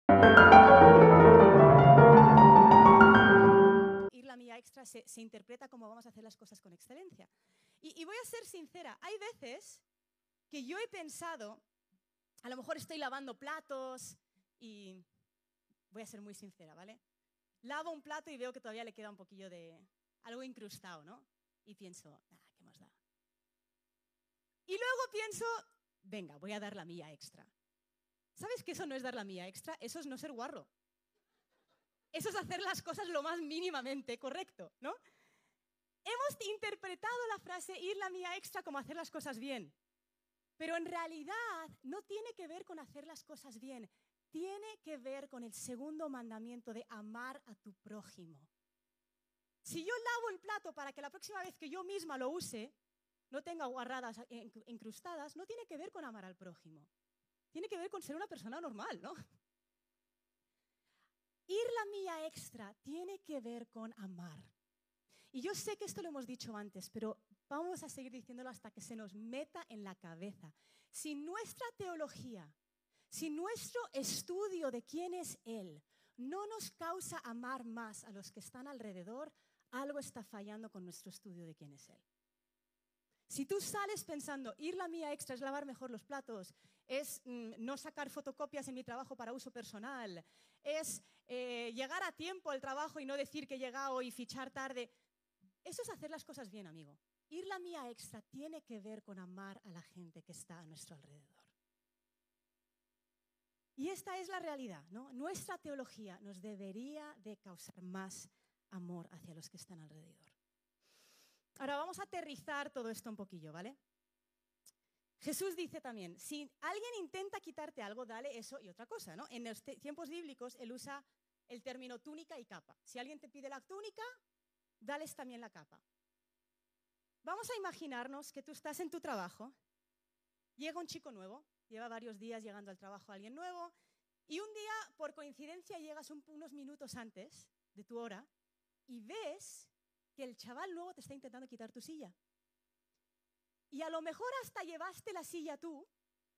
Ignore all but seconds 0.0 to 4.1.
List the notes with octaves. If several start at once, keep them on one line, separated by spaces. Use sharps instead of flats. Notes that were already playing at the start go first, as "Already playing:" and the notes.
G2
A3 G6
F2 F6
A3 G5
F2 C#5
E3 A#4
E3
A4
F2
A#4
A3
G3 D5
D2
E5
C#3
F5
C#3
D2 A#4
D2 A5
D2
G3 A#5
G3 A5
A2 A#5
G3 C#6
A2 F6
A2 G6
G3
G3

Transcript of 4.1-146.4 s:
Ir la mía extra se, interpreta como vamos a hacer las cosas con excelencia. Y, voy a ser sincera, hay veces que yo he pensado, a lo mejor estoy lavando platos y voy a ser muy sincera, ¿vale? Lavo un plato y veo que todavía le queda un poquillo de algo incrustado, ¿no? Y pienso, ah, ¿qué más da? Y luego pienso, venga, voy a dar la mía extra. ¿Sabes que eso no es dar la mía extra? Eso es no ser guarro. Eso es hacer las cosas lo más mínimamente correcto, ¿no? Hemos interpretado la frase ir la mía extra como hacer las cosas bien. Pero en realidad no tiene que ver con hacer las cosas bien. Tiene que ver con el segundo mandamiento de amar a tu prójimo. Si yo lavo el plato para que la próxima vez que yo misma lo use no tenga guarradas incrustadas, no tiene que ver con amar al prójimo. Tiene que ver con ser una persona normal, ¿no? Ir la mía extra tiene que ver con amar. Y yo sé que esto lo hemos dicho antes, pero vamos a seguir diciéndolo hasta que se nos meta en la cabeza. Si nuestra teología, si nuestro estudio de quién es Él no nos causa amar más a los que están alrededor, algo está fallando con nuestro estudio de quién es Él. Si tú sales pensando, ir la mía extra es lavar mejor los platos, es mm, no sacar fotocopias en mi trabajo para uso personal, es eh, llegar a tiempo al trabajo y no decir que he llegado y fichar tarde, eso es hacer las cosas bien, amigo. Ir la mía extra tiene que ver con amar a la gente que está a nuestro alrededor. Y esta es la realidad, ¿no? Nuestra teología nos debería de causar más amor hacia los que están alrededor. Ahora vamos a aterrizar todo esto un poquillo, ¿vale? Jesús dice también, si alguien intenta quitarte algo, dale eso y otra cosa, ¿no? En los tiempos bíblicos él usa el término túnica y capa. Si alguien te pide la túnica, dales también la capa. Vamos a imaginarnos que tú estás en tu trabajo, llega un chico nuevo lleva varios días llegando al trabajo alguien nuevo, y un día, por coincidencia, llegas unos minutos antes de tu hora y ves que el chaval nuevo te está intentando quitar tu silla. Y a lo mejor hasta llevaste la silla tú,